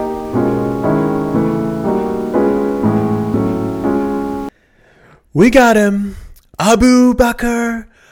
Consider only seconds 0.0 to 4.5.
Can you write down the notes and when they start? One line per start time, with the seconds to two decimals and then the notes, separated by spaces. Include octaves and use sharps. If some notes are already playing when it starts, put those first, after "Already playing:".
Already playing: A#3 D#4 G4
0.33 B2 G#3 C#4 F4 A#4
0.83 D#3 G#3 C#4 E4
1.34 C#3 E3 A3
1.84 G3 A#3 D#4 F#4
2.34 G#3 C#4 F4 G#4 B4
2.83 A2 E3 G#3
3.34 A2 F#3 A3 C#4
3.84 G#3 C#4 F4